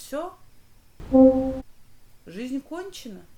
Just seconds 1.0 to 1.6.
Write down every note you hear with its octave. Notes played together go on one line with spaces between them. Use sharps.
C4